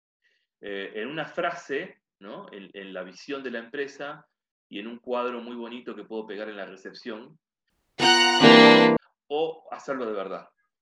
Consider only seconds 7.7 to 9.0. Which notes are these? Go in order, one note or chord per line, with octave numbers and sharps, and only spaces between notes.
B3 F4 F#5 G5 A#5 F#6
E3 G3 A#3 C4 D4 B4